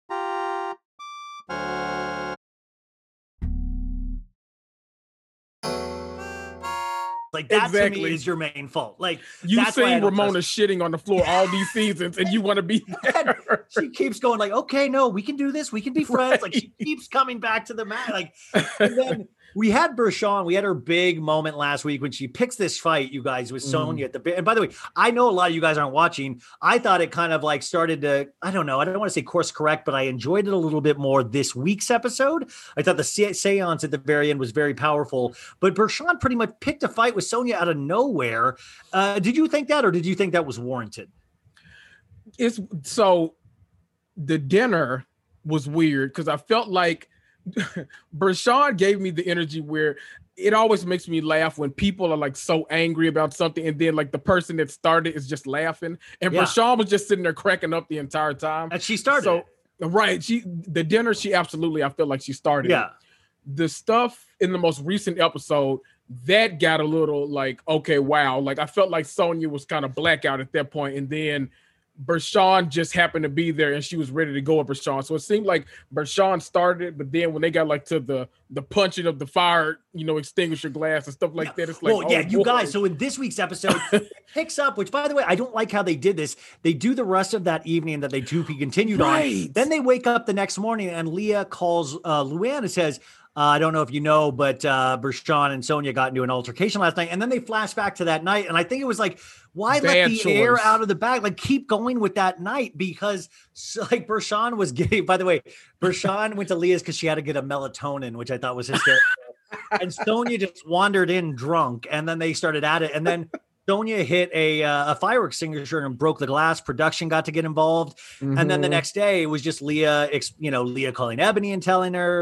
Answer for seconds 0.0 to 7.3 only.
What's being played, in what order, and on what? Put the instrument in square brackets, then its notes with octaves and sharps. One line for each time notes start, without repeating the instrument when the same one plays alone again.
[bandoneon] F4 G4 A#5
D6
D2 F#3 C5 F#5 G#5 F6
[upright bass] D1 B3
[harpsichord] E2 F#3 A3
[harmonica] G4
[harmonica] F4 C#5 [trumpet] A#5